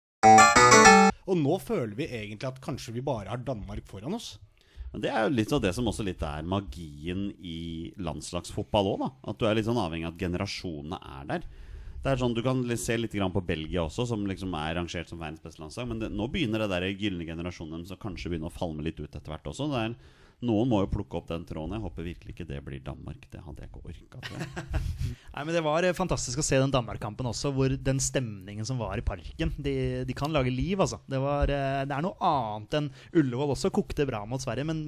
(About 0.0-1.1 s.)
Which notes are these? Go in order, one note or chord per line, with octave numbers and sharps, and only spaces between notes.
A2
D5 F5 G#5
B2 B3 D#4
A3 D4 B4 C#5
G3 A4 G#5 A5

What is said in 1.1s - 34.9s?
Og nå føler vi egentlig at kanskje vi bare har Danmark foran oss. Men det er jo litt av det som også litt er magien i landslagsfotball òg, da. At du er litt sånn avhengig av at generasjonene er der. Det er sånn, Du kan se litt på Belgia også, som liksom er rangert som verdens beste landslag. Men det, nå begynner det der gylne generasjonen som kanskje begynner å falme litt ut etter hvert også. Det er, noen må jo plukke opp den tråden. Jeg håper virkelig ikke det blir Danmark. Det hadde jeg ikke orka. Nei, men Det var eh, fantastisk å se den Danmark-kampen også, hvor den stemningen som var i parken De, de kan lage liv, altså. Det, var, eh, det er noe annet enn Ullevål også kokte bra mot Sverige, men,